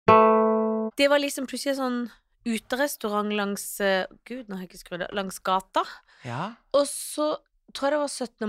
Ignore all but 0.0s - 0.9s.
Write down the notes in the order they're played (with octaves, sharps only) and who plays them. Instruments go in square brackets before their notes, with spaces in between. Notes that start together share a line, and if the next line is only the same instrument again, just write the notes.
[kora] A3 B4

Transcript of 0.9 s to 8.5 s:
Det var liksom plutselig sånn uterestaurant langs eh, Gud, nå har jeg ikke skrudd av. Langs gata. Ja, Og så tror jeg det var 17.